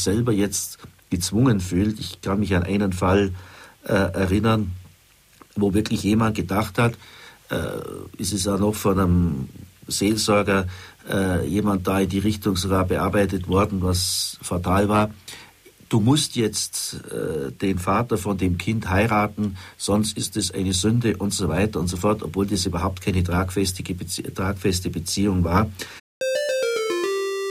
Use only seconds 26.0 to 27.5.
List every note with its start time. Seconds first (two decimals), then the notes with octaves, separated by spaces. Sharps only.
26.21 C5
26.35 D5
26.49 C5
26.63 A#4
26.76 A4
26.90 F4
27.04 G4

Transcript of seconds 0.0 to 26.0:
selber jetzt gezwungen fühlt. Ich kann mich an einen Fall äh, erinnern, wo wirklich jemand gedacht hat, äh, ist es auch noch von einem Seelsorger äh, jemand da in die Richtung sogar bearbeitet worden, was fatal war. Du musst jetzt äh, den Vater von dem Kind heiraten, sonst ist es eine Sünde und so weiter und so fort, obwohl das überhaupt keine tragfeste, Bezie tragfeste Beziehung war.